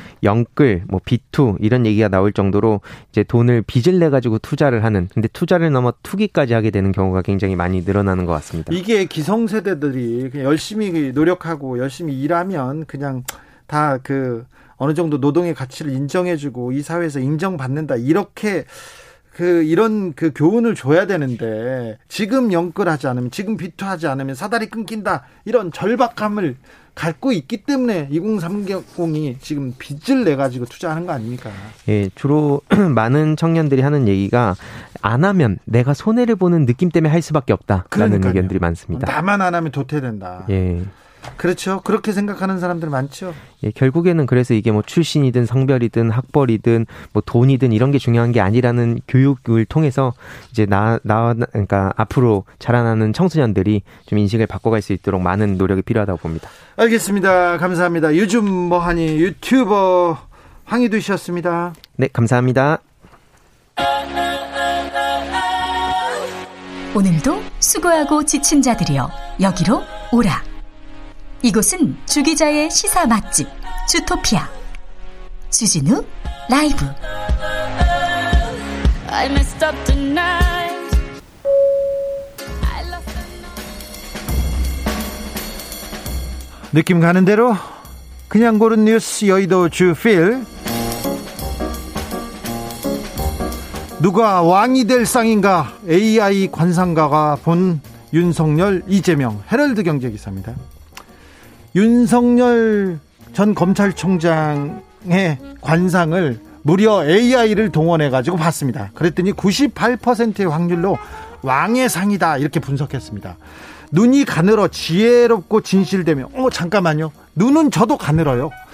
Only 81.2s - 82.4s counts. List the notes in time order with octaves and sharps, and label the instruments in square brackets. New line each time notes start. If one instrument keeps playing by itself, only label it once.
[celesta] C#5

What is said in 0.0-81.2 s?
영끌, 뭐 비투 이런 얘기가 나올 정도로 이제 돈을 빚을 내 가지고 투자를 하는. 근데 투자를 넘어 투기까지 하게 되는 경우가 굉장히 많이 늘어나는 것 같습니다. 이게 기성세대들이 열심히 노력하고 열심히 일하면 그냥 다 그 어느 정도 노동의 가치를 인정해주고 이 사회에서 인정받는다 이렇게 그 이런 그 교훈을 줘야 되는데 지금 연끌하지 않으면 지금 비투하지 않으면 사다리 끊긴다 이런 절박함을 갖고 있기 때문에 2030이 지금 빚을 내 가지고 투자하는 거 아닙니까? 예, 주로 많은 청년들이 하는 얘기가 안 하면 내가 손해를 보는 느낌 때문에 할 수밖에 없다라는 그러니까요. 의견들이 많습니다. 나만 안 하면 도태된다. 예. 그렇죠. 그렇게 생각하는 사람들 많죠. 예, 결국에는 그래서 이게 뭐 출신이든 성별이든 학벌이든 뭐 돈이든 이런 게 중요한 게 아니라는 교육을 통해서 이제 나, 나, 그러니까 앞으로 자라나는 청소년들이 좀 인식을 바꿔갈 수 있도록 많은 노력이 필요하다고 봅니다. 알겠습니다. 감사합니다. 요즘 뭐하니 유튜버 황희두 씨였습니다. 네, 감사합니다. 오늘도 수고하고 지친 자들이여 여기로 오라. 이곳은 주기자의 시사 맛집 주토피아. 주진우 라이브.